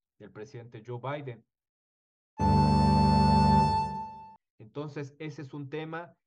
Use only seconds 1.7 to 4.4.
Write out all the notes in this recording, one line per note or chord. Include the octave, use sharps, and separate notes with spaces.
D2 G2 A5